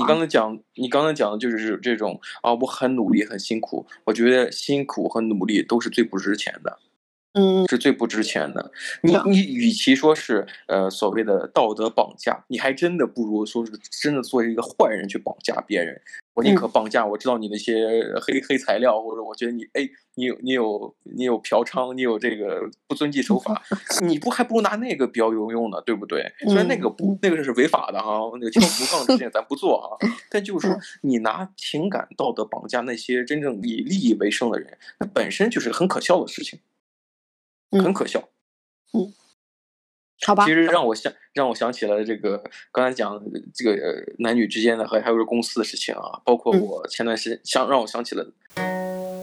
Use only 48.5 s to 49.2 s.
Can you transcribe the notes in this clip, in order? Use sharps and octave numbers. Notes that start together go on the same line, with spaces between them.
F#3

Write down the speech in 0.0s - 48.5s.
你刚才讲，你刚才讲的就是这种啊，我很努力，很辛苦。我觉得辛苦和努力都是最不值钱的。嗯，是最不值钱的。你你与其说是呃所谓的道德绑架，你还真的不如说是真的作为一个坏人去绑架别人。我宁可绑架我知道你那些黑黑材料，或者我觉得你哎，你有你有你有嫖娼，你有这个不遵纪守法，你不还不如拿那个比较有用呢，对不对？虽然那个不那个是违法的哈，那个敲竹杠之前咱不做啊，但就是说你拿情感道德绑架那些真正以利益为生的人，那本身就是很可笑的事情。很可笑，嗯，嗯，好吧。其实让我想让我想起了这个刚才讲这个男女之间的和还有个公司的事情啊，包括我前段时间想让我想起了